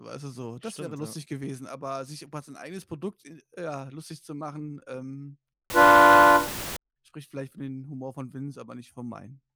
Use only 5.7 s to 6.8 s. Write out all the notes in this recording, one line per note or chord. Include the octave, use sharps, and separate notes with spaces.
D4 F4 B4